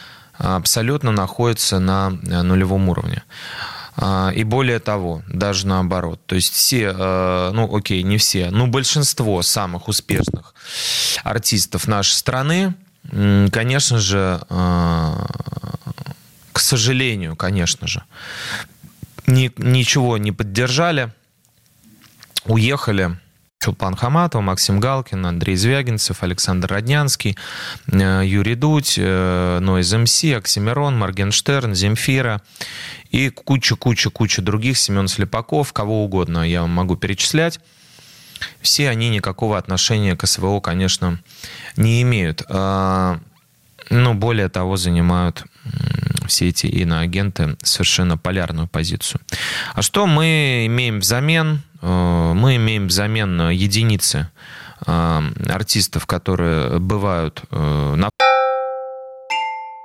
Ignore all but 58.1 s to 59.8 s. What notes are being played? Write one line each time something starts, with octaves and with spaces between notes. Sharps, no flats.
C5 G5 G#5 E6 F#6 A#6
A5 C7 D7 F7